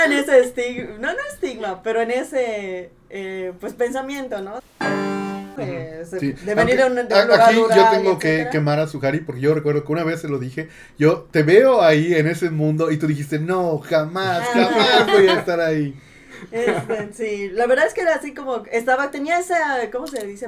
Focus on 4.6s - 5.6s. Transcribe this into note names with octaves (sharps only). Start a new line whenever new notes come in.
A#2 D3 F3 G3 D4 G4 B4 D5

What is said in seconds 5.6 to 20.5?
De, Sí. de venir de un, de un Aunque- lugar Aquí yo tengo que quemar a Suhari porque yo recuerdo que una vez se lo dije. Yo te veo ahí en ese mundo y tú dijiste, no, jamás, jamás voy a estar ahí. Este, sí, la verdad es que era así como, estaba, tenía esa, ¿cómo se dice?